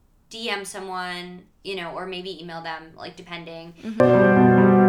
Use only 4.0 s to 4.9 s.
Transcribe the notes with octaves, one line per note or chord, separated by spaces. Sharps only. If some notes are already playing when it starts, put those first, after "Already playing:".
Already playing: B2 C5 D5
G3
B2
G3